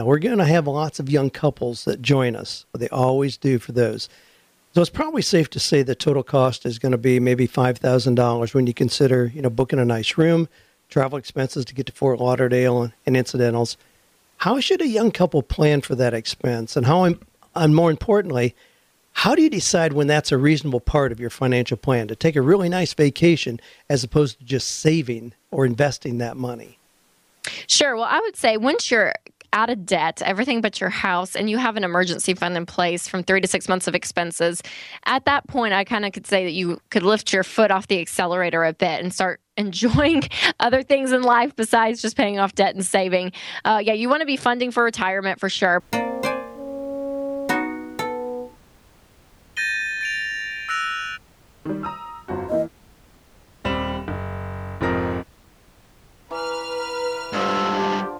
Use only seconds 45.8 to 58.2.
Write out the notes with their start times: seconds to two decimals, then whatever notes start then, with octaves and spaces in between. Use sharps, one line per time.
45.93 A#3 C4 D5
46.23 C5 D5 G#5
46.57 C#4
47.49 B3 D#4 F#4
47.99 B3 A4
49.57 G6 A6 A#6 D#7 G7
50.01 A6 D7 F7
50.69 E6 F#6 A#6 D7 F7
51.65 D#3 G3
51.83 A#5 D#6 E6
52.28 G1 F2 F#4
52.50 E3 A#3 E4 D#5
53.65 D#1 G3 C4 E7
54.08 F#1
54.81 F1 G#2 F3 C4 A#4 A#6
56.31 E3 B4 A#5 F6
57.33 G#2 D3 F3 G3 E6
57.77 G4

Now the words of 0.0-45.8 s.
we're going to have lots of young couples that join us. They always do for those. So it's probably safe to say the total cost is going to be maybe $5000 when you consider you know booking a nice room travel expenses to get to Fort Lauderdale and incidentals. How should a young couple plan for that expense? And how, and more importantly, how do you decide when that's a reasonable part of your financial plan to take a really nice vacation as opposed to just saving or investing that money? Sure. Well, I would say once you're out of debt, everything but your house, and you have an emergency fund in place from three to six months of expenses, at that point, I kind of could say that you could lift your foot off the accelerator a bit and start enjoying other things in life besides just paying off debt and saving. Uh, yeah, you want to be funding for retirement for sure.